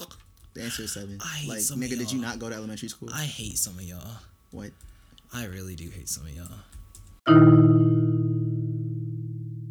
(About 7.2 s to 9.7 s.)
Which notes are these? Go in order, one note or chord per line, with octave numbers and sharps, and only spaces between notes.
A#2 D#3 D#4 E4 E5 F6